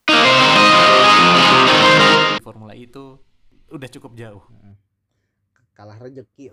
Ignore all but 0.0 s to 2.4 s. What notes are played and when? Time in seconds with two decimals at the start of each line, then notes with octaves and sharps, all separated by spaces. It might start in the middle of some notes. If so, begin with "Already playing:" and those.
0.09 A#3 D#4
0.25 C3 C5
0.40 D#3 C4 D#4
0.56 G#2 D#5
0.72 F3 C4
0.87 C3
1.04 G#3 D#4
1.19 F2
1.35 F3 G#3 D#4
1.50 C3
1.67 D#3 C4 D#4
1.82 D#3 C5
1.99 G#3 D#4 A#4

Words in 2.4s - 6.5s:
Formula E itu udah cukup jauh. Kalah rezeki